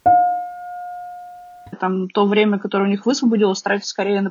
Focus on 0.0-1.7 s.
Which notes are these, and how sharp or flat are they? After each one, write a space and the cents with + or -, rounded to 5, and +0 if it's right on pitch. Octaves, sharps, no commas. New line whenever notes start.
F5 +35